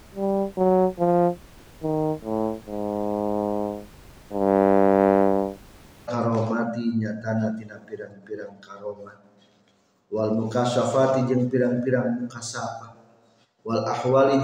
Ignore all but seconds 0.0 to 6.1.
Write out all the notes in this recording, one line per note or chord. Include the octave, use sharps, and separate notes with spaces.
G3
F#3
F3
D#3
A2
G#2
G2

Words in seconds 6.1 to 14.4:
karomati nyatana tina pirang-pirang karomat. Wal mukasyafati jeung pirang-pirang mukasafah wal ahwali